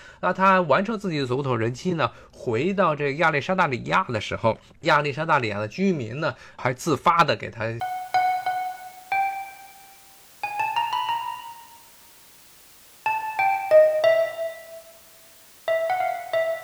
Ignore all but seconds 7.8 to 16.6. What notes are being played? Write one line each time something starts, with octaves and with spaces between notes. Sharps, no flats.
F#5
F#5
F#5
G5
G#5
A5
A#5
B5
A#5
A5
G5
D#5
E5
E5
F#5
F5
E5